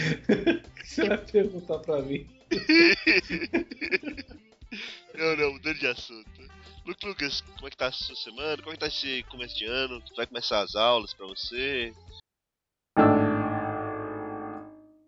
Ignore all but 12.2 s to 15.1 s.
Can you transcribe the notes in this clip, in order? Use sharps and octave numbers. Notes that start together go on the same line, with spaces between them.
G#1 A2 D4 E6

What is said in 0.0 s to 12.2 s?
Você vai perguntar pra mim. não, não, mudando de assunto. Luke Lucas, como é que tá a sua semana? Como é que tá esse começo de ano? Vai começar as aulas pra você?